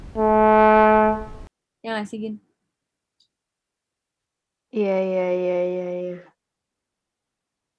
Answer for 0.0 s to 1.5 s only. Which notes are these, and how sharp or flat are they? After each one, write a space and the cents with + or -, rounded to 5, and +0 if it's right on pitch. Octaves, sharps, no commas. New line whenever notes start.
A3 -35